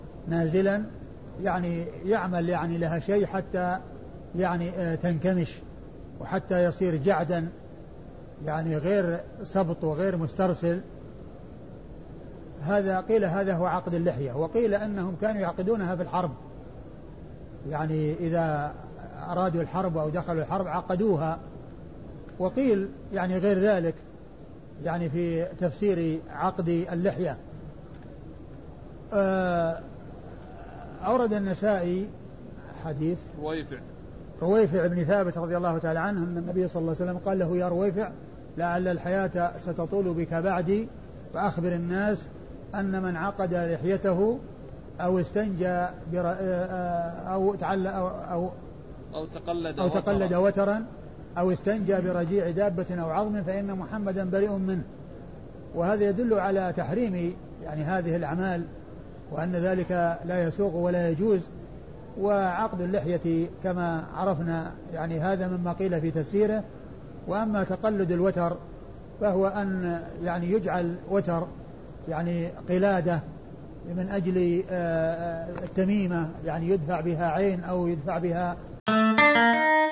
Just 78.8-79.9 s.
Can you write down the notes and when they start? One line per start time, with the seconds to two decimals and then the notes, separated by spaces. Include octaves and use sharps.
78.88 A3
79.18 D4
79.35 A#3
79.53 D#4